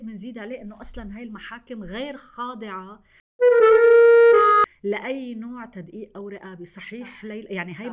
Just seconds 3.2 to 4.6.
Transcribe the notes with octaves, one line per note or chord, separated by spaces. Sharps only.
B4
A#4
A4
A#4
G#4